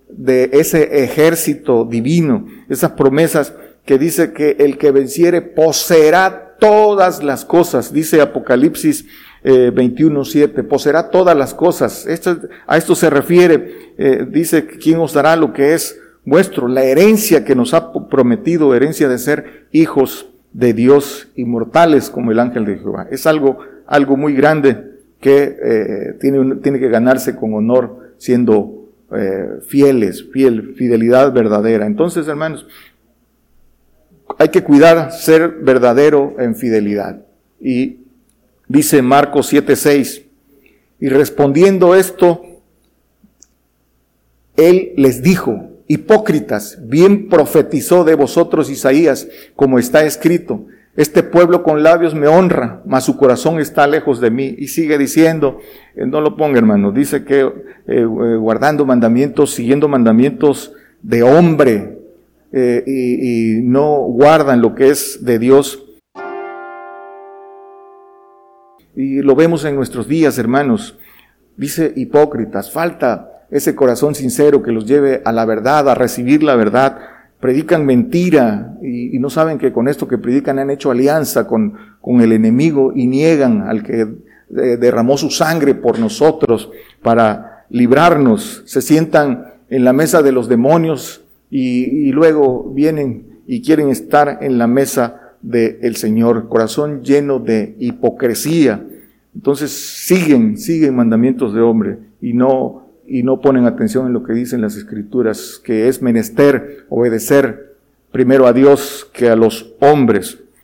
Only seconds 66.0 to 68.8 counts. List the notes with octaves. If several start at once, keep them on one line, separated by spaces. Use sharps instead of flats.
F4 G4 D5 A5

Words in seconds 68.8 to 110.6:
Y lo vemos en nuestros días, hermanos. Dice hipócritas, falta ese corazón sincero que los lleve a la verdad, a recibir la verdad, predican mentira y, no saben que con esto que predican han hecho alianza con, con el enemigo y niegan al que derramó su sangre por nosotros para librarnos. Se sientan en la mesa de los demonios y, luego vienen y quieren estar en la mesa del Señor. Corazón lleno de hipocresía. Entonces siguen, siguen mandamientos de hombre y no, y no ponen atención en lo que dicen las escrituras, que es menester obedecer primero a Dios que a los hombres.